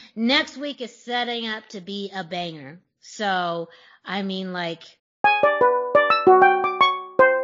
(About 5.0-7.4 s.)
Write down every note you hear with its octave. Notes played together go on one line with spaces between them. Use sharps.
G#5
D5
B4
D5
E6
F#4
G5
D6
C#6
C5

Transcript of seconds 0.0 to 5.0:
Next week is setting up to be a banger. So, I mean, like,